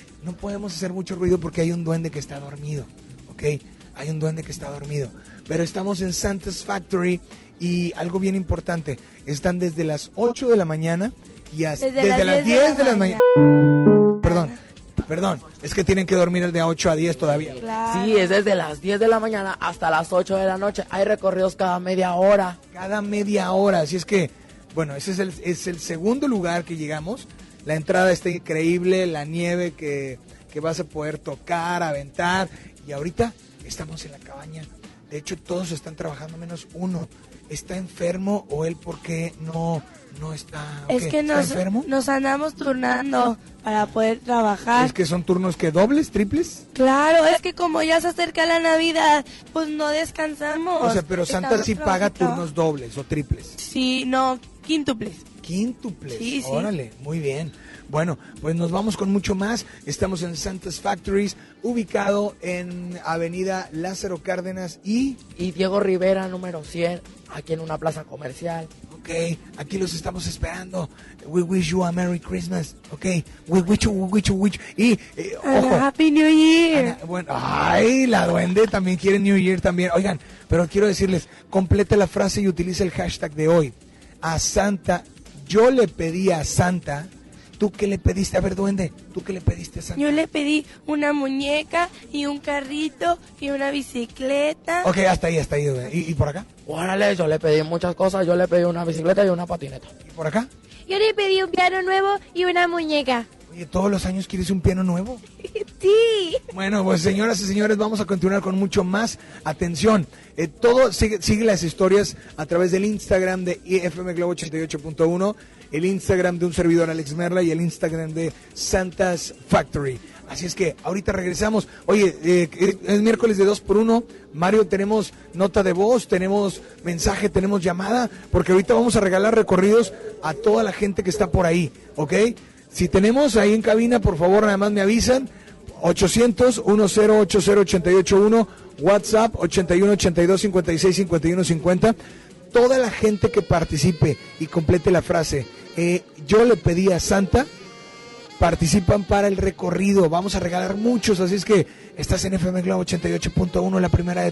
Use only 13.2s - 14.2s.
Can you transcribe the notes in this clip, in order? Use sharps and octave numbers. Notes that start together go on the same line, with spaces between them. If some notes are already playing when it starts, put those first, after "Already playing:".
Already playing: B4
D3
D3
G#3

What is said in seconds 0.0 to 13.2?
No podemos hacer mucho ruido porque hay un duende que está dormido. ¿Ok? Hay un duende que está dormido. Pero estamos en Santa's Factory y algo bien importante. Están desde las 8 de la mañana y hasta, Desde desde, las las 10 de 10 de la la mañana.